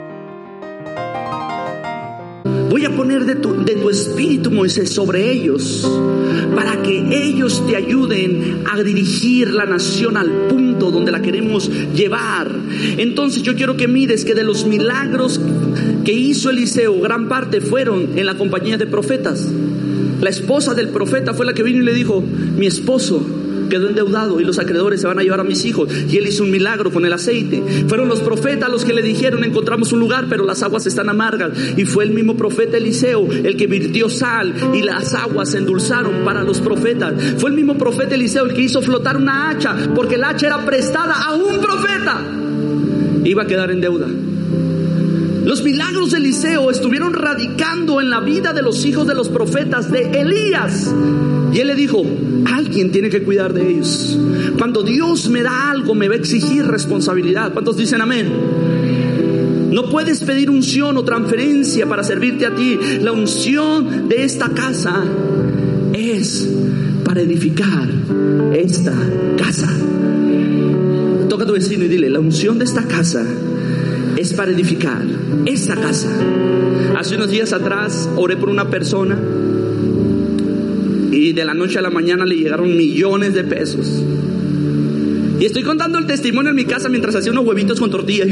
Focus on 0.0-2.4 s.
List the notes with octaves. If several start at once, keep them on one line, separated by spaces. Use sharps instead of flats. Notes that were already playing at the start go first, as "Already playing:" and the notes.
Already playing: D#3 F4 D#5
G3
F4
G3
D#4 D#5
D#3
D#5
A#2 C5 F5
A#3 D#5 G5
C6
D#3 A#5 D#6
G5 C6
G3 F5 A#5
C5
D#3 D#5
A#3 F5 A#5
A#2
F3